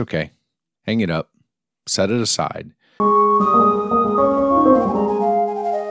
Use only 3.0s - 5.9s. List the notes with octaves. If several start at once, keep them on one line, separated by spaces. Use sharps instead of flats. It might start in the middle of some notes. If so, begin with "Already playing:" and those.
Already playing: G#3 C#6
G3 D#6
A#3
G#3
A#3
G#3
C#4 C#6
C#4
F4
D#4
C4
A#3 F5
G5
G3 G#5
G#3 A#5
G#5
F5
G#5
G5
F5
D#5